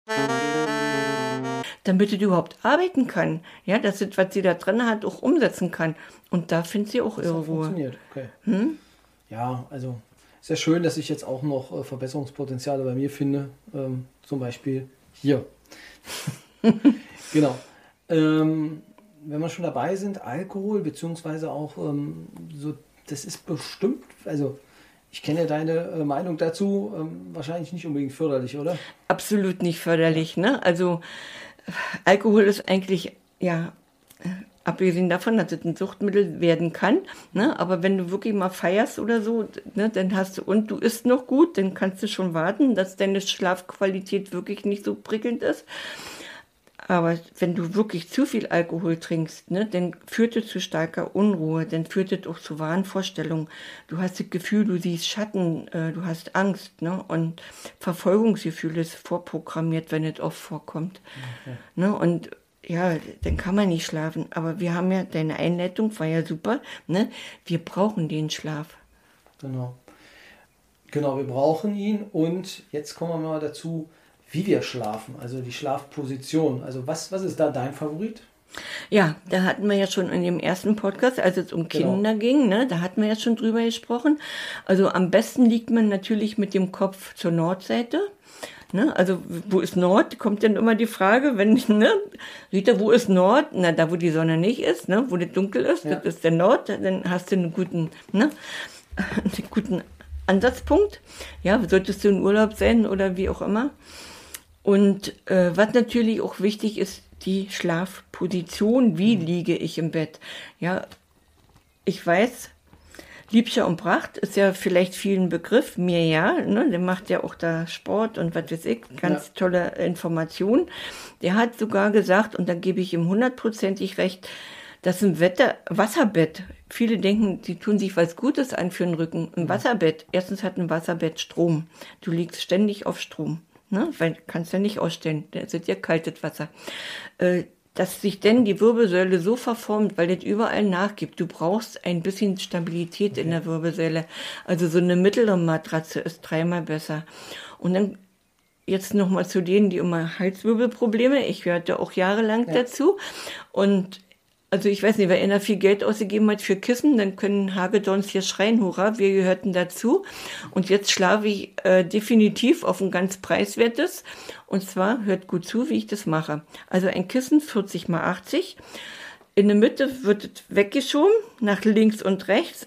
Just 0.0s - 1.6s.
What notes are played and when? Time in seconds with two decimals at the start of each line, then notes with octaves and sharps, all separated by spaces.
0.09 A3
0.16 C#3
0.28 C3 A#3
0.41 D3
0.53 D#3
0.66 D3 A3
0.80 D3
0.92 C#3
1.05 C#3
1.17 C3
1.30 C3
1.43 A#3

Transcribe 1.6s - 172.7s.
damit sie überhaupt arbeiten kann. Ja, dass sie, was sie da drin hat, auch umsetzen kann. Und da findet sie auch das ihre Ruhe. Funktioniert, okay. Hm? Ja, also sehr schön, dass ich jetzt auch noch äh, Verbesserungspotenziale bei mir finde. Ähm, zum Beispiel hier. genau. Ähm, wenn wir schon dabei sind, Alkohol, beziehungsweise auch ähm, so, das ist bestimmt, also ich kenne deine äh, Meinung dazu, ähm, wahrscheinlich nicht unbedingt förderlich, oder? Absolut nicht förderlich. Ne? Also Alkohol ist eigentlich, ja, abgesehen davon, dass es ein Suchtmittel werden kann, ne? aber wenn du wirklich mal feierst oder so, ne, dann hast du, und du isst noch gut, dann kannst du schon warten, dass deine Schlafqualität wirklich nicht so prickelnd ist. Aber wenn du wirklich zu viel Alkohol trinkst, ne, dann führt es zu starker Unruhe, dann führt es auch zu Wahnvorstellungen. Du hast das Gefühl, du siehst Schatten, äh, du hast Angst, ne, und Verfolgungsgefühl ist vorprogrammiert, wenn es oft vorkommt. Okay. Ne, und ja, dann kann man nicht schlafen. Aber wir haben ja, deine Einleitung war ja super, ne, wir brauchen den Schlaf. Genau. Genau, wir brauchen ihn und jetzt kommen wir mal dazu, wie wir schlafen, also die Schlafposition. Also was, was ist da dein Favorit? Ja, da hatten wir ja schon in dem ersten Podcast, als es um genau. Kinder ging, ne, da hatten wir ja schon drüber gesprochen. Also am besten liegt man natürlich mit dem Kopf zur Nordseite. Ne? Also wo ist Nord? Kommt dann immer die Frage, wenn, ne? Rita, wo ist Nord? Na, da wo die Sonne nicht ist, ne? wo das dunkel ist, ja. das ist der Nord, dann hast du einen guten, ne? einen guten Ansatzpunkt. Ja, solltest du in Urlaub sein oder wie auch immer. Und äh, was natürlich auch wichtig ist, die Schlafposition. Wie mhm. liege ich im Bett? Ja, ich weiß, Liebscher und Pracht ist ja vielleicht vielen Begriff, mir ja, ne? der macht ja auch da Sport und was weiß ich, ganz ja. tolle Informationen. Der hat sogar gesagt, und da gebe ich ihm hundertprozentig recht, dass ein Wetter, Wasserbett, viele denken, die tun sich was Gutes an für den Rücken. Ein Wasserbett, erstens hat ein Wasserbett Strom. Du liegst ständig auf Strom ne? weil kannst ja nicht ausstellen, da ist ja kaltes Wasser. Äh, dass sich denn die Wirbelsäule so verformt, weil das überall nachgibt. Du brauchst ein bisschen Stabilität okay. in der Wirbelsäule. Also so eine mittlere Matratze ist dreimal besser. Und dann jetzt nochmal zu denen, die immer Halswirbelprobleme. Ich gehörte auch jahrelang ja. dazu. Und also ich weiß nicht, wer einer viel Geld ausgegeben hat für Kissen, dann können Hagedorns hier schreien, hurra, wir gehörten dazu. Und jetzt schlafe ich äh, definitiv auf ein ganz preiswertes. Und zwar, hört gut zu, wie ich das mache. Also ein Kissen 40 mal 80. In der Mitte wird es weggeschoben, nach links und rechts.